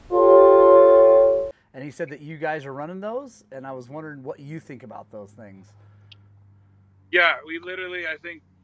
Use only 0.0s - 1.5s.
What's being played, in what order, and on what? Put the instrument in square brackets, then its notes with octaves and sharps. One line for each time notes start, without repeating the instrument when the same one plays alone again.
[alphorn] F4 [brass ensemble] G4 A4 C#5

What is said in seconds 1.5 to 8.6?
And he said that you guys are running those, and I was wondering what you think about those things. Yeah, we literally, I think,